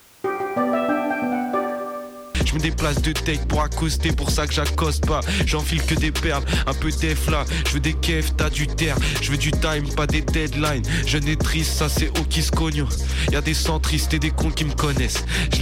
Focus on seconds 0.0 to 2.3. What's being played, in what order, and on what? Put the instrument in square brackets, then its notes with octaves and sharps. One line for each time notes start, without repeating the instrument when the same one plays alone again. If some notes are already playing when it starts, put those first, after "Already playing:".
[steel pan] G4
G4
B3 D5
E5
D4 G5
G5
B3
F#5
G4 D5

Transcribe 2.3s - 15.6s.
Je me déplace de tech pour accoster Pour ça que j'accoste pas. J'enfile que des perles Un peu d'eff Je veux des kefs t'as du terre Je veux du time pas des deadlines Jeune et triste ça c'est au qui se cogne Y'a des centristes et des cons qui me connaissent Je